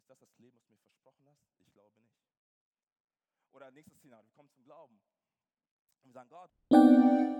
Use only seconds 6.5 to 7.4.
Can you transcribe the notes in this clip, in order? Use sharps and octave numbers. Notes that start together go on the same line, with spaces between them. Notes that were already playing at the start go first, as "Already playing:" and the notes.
B3 C4 D#4 D5 F#5 G5